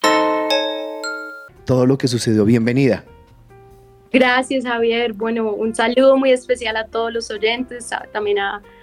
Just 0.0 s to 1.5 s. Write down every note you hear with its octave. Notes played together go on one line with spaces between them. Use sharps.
D#4 A4 C5 E6 A6 A#6
C#5 G#5 A5
F6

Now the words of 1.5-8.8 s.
todo lo que sucedió. Bienvenida. Gracias, Javier. Bueno, un saludo muy especial a todos los oyentes, también a